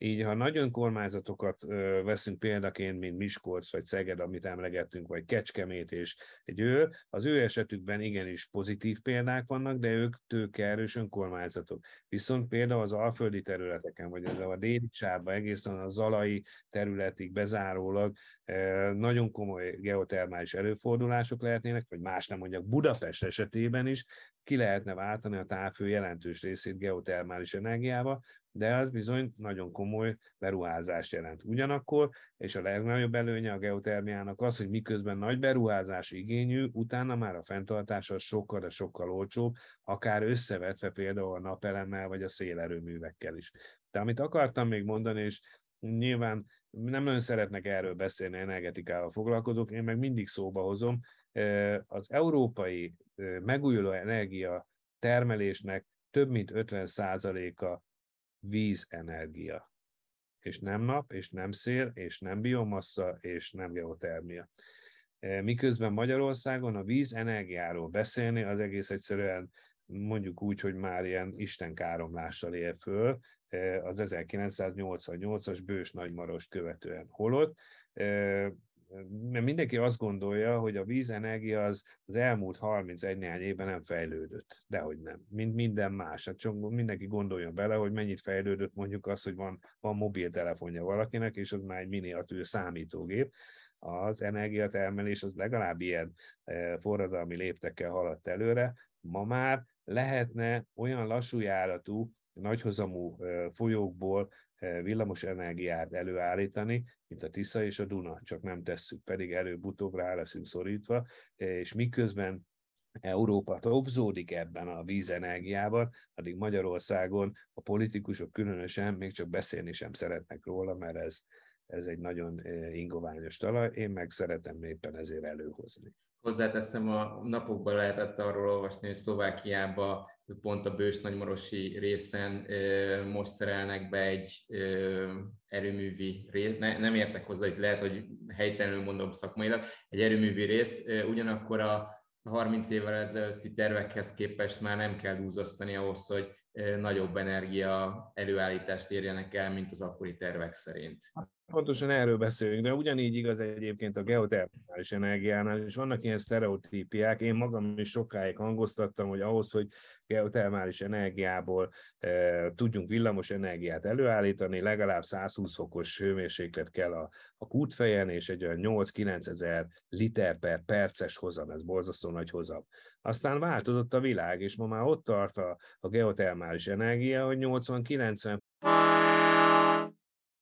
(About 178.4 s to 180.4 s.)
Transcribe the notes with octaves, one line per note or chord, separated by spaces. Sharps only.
E3 G#3 D4